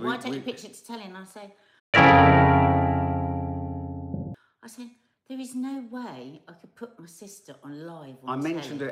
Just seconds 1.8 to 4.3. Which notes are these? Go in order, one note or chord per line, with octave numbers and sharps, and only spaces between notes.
F2 C#3 E4 A#4 D5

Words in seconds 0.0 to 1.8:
we- why don't you we- pitch it to telly?" And I say,